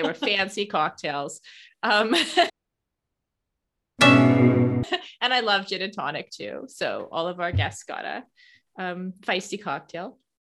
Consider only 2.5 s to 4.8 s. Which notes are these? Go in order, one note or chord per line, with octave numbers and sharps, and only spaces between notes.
G#2 B2 C#4 D4 E5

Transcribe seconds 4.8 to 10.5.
and I love gin and tonic too. So all of our guests got a um, feisty cocktail.